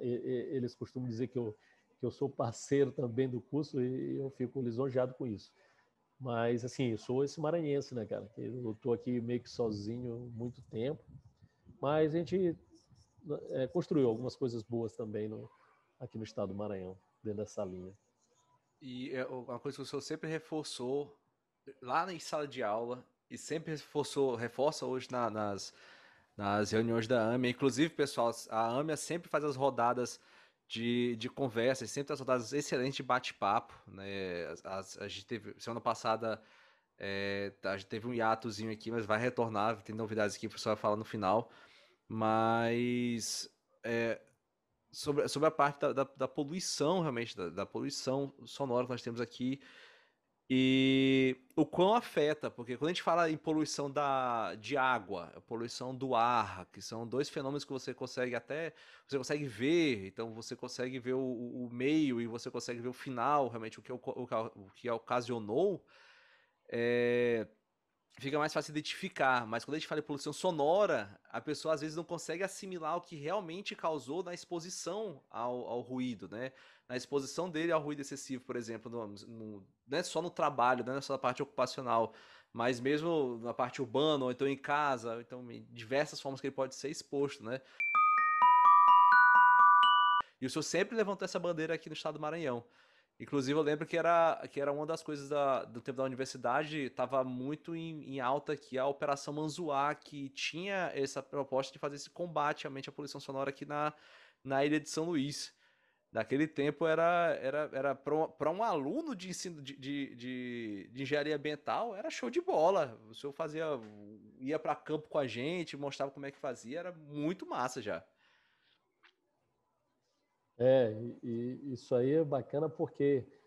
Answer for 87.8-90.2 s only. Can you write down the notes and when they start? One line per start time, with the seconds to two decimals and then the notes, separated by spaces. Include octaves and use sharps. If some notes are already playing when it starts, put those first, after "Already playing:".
Already playing: D7
87.95 D#6
88.18 A#6
88.42 B5
88.65 D6
88.88 B5
89.12 F#6
89.35 B5
89.59 D6
89.83 F#7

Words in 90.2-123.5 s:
E o senhor sempre levantou essa bandeira aqui no estado do Maranhão. Inclusive, eu lembro que era, que era uma das coisas da, do tempo da universidade, estava muito em, em, alta que a Operação Manzuá, que tinha essa proposta de fazer esse combate realmente à poluição sonora aqui na, na ilha de São Luís. Naquele tempo era, era, era para um aluno de ensino de, de, de, de, engenharia ambiental, era show de bola. O senhor fazia, ia para campo com a gente, mostrava como é que fazia, era muito massa já. É, e isso aí é bacana porque